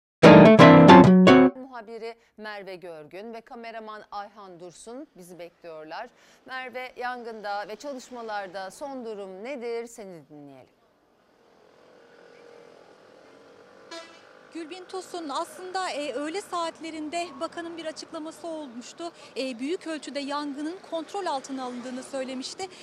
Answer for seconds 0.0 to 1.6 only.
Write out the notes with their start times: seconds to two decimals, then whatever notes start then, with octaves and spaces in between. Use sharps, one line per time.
0.23 E3 G3 A3 A#3 D4 D#4
0.45 A3
0.59 E3 A#3 C4 D4 E5
0.88 F#3 C4 C#4 F4 A5
1.04 C#2 F#3
1.27 C4 F#4 C#5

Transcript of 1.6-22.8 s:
muhabiri Merve Görgün ve kameraman Ayhan Dursun bizi bekliyorlar. Merve yangında ve çalışmalarda son durum nedir seni dinleyelim. Gülbin Tosun aslında e, öğle saatlerinde bakanın bir açıklaması olmuştu. E, büyük ölçüde yangının kontrol altına alındığını söylemişti.